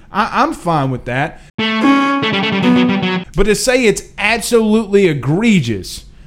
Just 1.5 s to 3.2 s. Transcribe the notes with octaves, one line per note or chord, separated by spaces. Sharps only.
A3
C#4
A3
G3
A3
G3
F#3 B3
F#3
G3
F#3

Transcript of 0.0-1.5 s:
I, I'm fine with that.